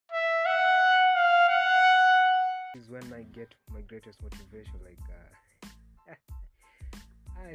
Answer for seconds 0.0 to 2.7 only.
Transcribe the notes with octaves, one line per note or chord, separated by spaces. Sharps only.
E5
F#5
F5
F#5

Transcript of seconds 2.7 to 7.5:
is when I get my greatest motivation. Like, uh, I